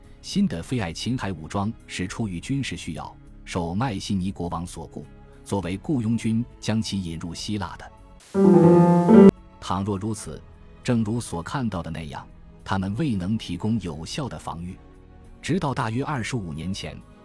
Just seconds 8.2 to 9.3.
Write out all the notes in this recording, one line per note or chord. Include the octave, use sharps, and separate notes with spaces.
G3
F3
E3
F3
A3
G3